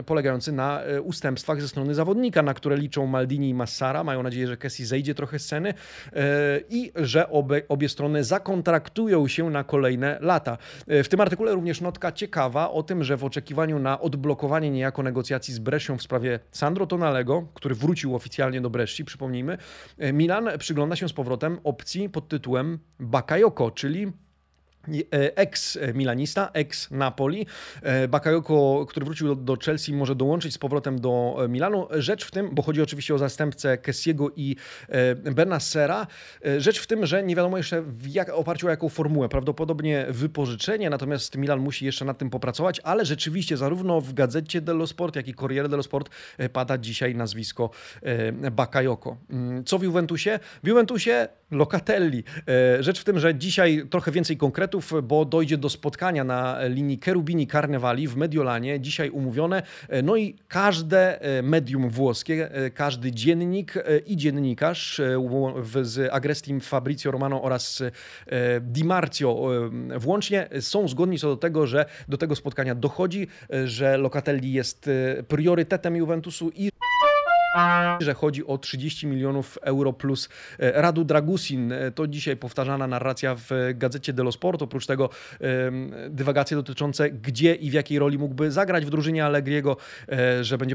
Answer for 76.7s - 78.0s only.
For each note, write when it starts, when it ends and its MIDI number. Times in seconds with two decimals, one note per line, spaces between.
76.82 77.01 83
77.02 77.19 74
77.27 77.52 77
77.54 77.92 53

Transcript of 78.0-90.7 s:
że chodzi o 30 milionów euro plus Radu Dragusin. To dzisiaj powtarzana narracja w gazecie dello Sport. Oprócz tego dywagacje dotyczące gdzie i w jakiej roli mógłby zagrać w drużynie Allegriego, e, że będzie